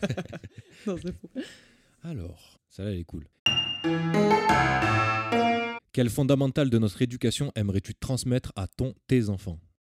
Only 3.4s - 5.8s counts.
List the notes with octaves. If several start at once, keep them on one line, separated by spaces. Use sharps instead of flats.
F7
E3
G#3
A4
C2
A2
A#3